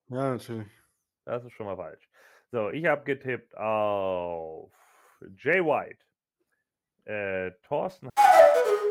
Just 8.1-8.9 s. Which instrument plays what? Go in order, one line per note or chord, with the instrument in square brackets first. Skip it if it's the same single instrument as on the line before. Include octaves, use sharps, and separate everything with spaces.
[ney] G#5
F#5
E5
D5
B4
A4
G#4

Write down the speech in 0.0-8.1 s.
Ja, natürlich. Das ist schon mal falsch. So, ich habe getippt auf Jay White. Äh, Thorsten